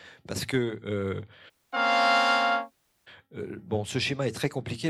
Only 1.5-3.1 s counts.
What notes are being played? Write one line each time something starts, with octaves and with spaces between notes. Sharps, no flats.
A#3 C4 C#4 F5